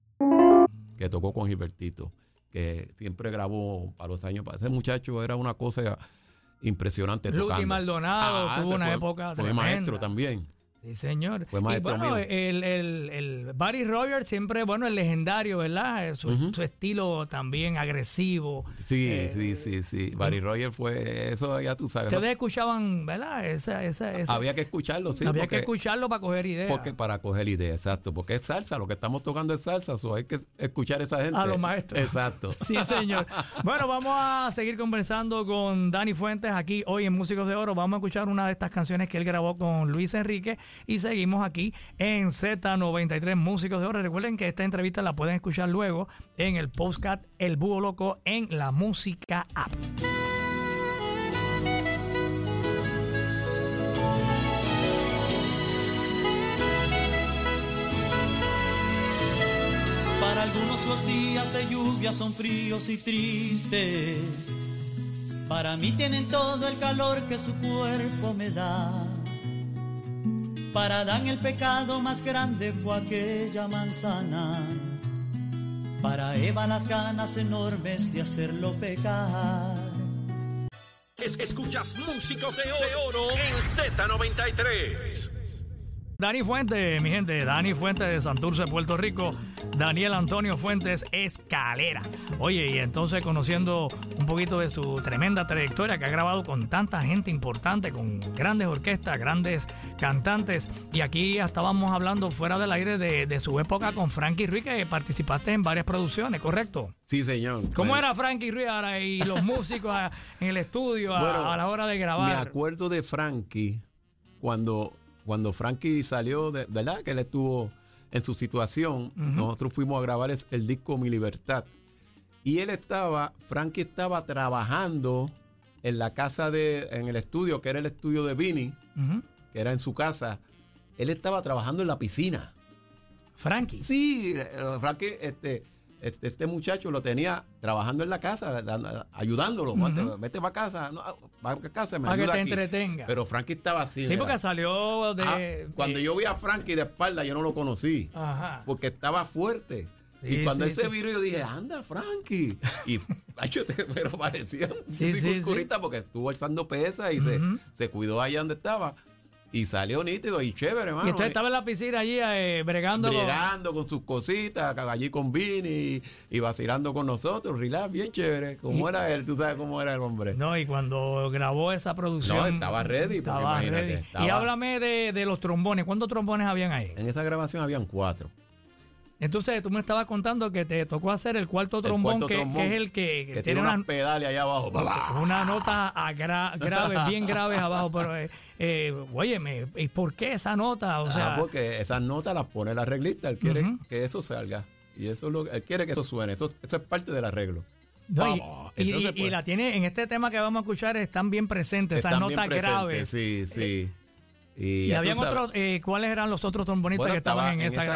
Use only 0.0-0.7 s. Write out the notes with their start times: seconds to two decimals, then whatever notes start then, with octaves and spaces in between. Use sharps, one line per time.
0.21 C#4
0.31 E4
0.39 F4
0.51 G4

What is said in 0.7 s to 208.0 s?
que tocó con Gilbertito, que siempre grabó para los años. Ese muchacho era una cosa impresionante. Luti. Maldonado tuvo ese una fue- época Fue tremenda. maestro también. Sí, señor. Fue y bueno, mío. el, el, el Barry Rogers siempre, bueno, el legendario, ¿verdad? Su, su estilo también agresivo. Sí, Eh, sí, sí, sí. Barry Roger fue, eso ya tú sabes. ¿no? Ustedes escuchaban, ¿verdad? Esa, esa, esa- Había que escucharlo, sí. había porque, que escucharlo para coger ideas. Porque para coger idea, exacto. Porque es salsa, lo que estamos tocando es salsa, so hay que escuchar a esa gente. A los maestros. Exacto. Sí, señor. Bueno, vamos a seguir conversando con Dani Fuentes aquí hoy en Músicos de Oro. Vamos a escuchar una de estas canciones que él grabó con Luis Enrique y seguimos aquí en Z93 Músicos de Oro. Recuerden que esta entrevista la pueden escuchar luego en el postcat El Búho Loco en la música app. Para algunos los días de lluvia son fríos y tristes. Para mí tienen todo el calor que su cuerpo me da. Para Adán el pecado más grande fue aquella manzana. Para Eva las ganas enormes de hacerlo pecar. Es- escuchas Músicos de Oro en Z93. Dani Fuentes, mi gente, Dani Fuentes de Santurce, Puerto Rico, Daniel Antonio Fuentes Escalera. Oye, y entonces conociendo un poquito de su tremenda trayectoria que ha grabado con tanta gente importante, con grandes orquestas, grandes cantantes, y aquí estábamos hablando fuera del aire de, de su época con Frankie Ruiz, que participaste en varias producciones, ¿correcto? Sí, señor. ¿Cómo Bueno, era Frankie Ruiz ahora y los músicos a- en el estudio a, bueno, a la hora de Me grabar? acuerdo de Frankie cuando cuando Frankie salió, de, ¿verdad? Que él estuvo en su situación, nosotros fuimos a grabar el disco Mi Libertad. Y él estaba, Frankie estaba trabajando en la casa de, en el estudio, que era el estudio de Vini, Ujú. que era en su casa. Él estaba trabajando en la piscina. Frankie. Sí, eh, Frankie, este, este, este muchacho lo tenía trabajando en la casa, ayudándolo. "Vete- Vete para casa, no, para casa, me Para que ayuda te aquí". entretenga. Pero Frankie estaba así. Sí, porque salió de. Ah, cuando de- yo vi a Frankie de espalda, yo no lo conocí. Ajá. Porque estaba fuerte. Sí, y cuando sí, él se sí. viró, yo dije, anda, Frankie. Y, pero parecía un fisiculturista porque estuvo alzando pesas y se, se cuidó allá donde estaba. Y salió nítido y chévere, Y hermano. entonces estaba en la piscina allí eh, bregando. Bregando con sus cositas, allí con Vini y, y vacilando con nosotros, relax, bien chévere. Como Y- era él, tú sabes cómo era el hombre. No, y cuando grabó esa producción. No, estaba ready, porque Estaba imagínate, ready. estaba- Y háblame de, de los trombones. ¿Cuántos trombones habían ahí? En esa grabación habían cuatro. Entonces tú me estabas contando que te tocó hacer el cuarto El trombón, cuarto que, trombón, que es el que, que tiene tiene una, unas pedales allá abajo. una nota gra- grave, bien graves abajo. Pero, eh, eh, óyeme, ¿y por qué esa nota? O sea, ah, porque esas notas las pone el arreglista, él quiere que eso salga. Y eso es lo él quiere que eso suene, eso, eso es parte del arreglo. no, Vamos. y, Entonces, y- y pues, la tiene en este tema que vamos a escuchar, están bien presentes, esas están notas presentes, graves. Sí, sí. Y, habían otros, eh, ¿cuáles eran los otros trombonistas Bueno, que estaban estaba- en, esa,